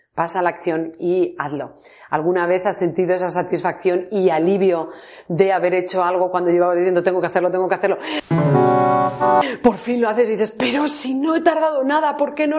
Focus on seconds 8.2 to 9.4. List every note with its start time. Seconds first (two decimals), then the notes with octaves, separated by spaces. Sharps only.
8.31 E3
8.38 D3
8.46 C#3
8.53 B2 G3 C#4 F#4
9.20 G3 B3 D4 F#4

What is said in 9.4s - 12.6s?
Por fin lo haces y dices, pero si no he tardado nada, ¿por qué no